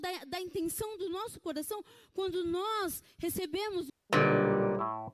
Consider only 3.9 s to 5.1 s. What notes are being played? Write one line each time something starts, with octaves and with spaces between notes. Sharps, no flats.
B1 A#2 D3 G3
A2 E4